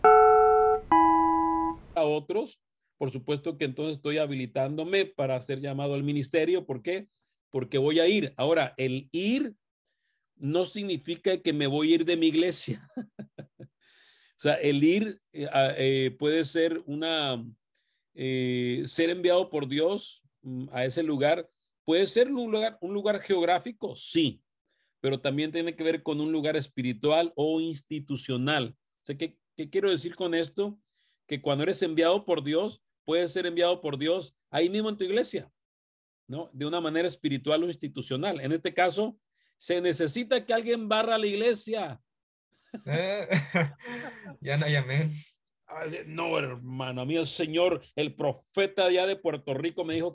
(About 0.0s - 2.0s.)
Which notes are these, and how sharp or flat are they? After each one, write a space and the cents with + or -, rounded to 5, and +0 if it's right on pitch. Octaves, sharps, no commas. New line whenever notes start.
A4 -25 F#5 +0 E6 +25
E4 -25 G#5 +0 B5 +5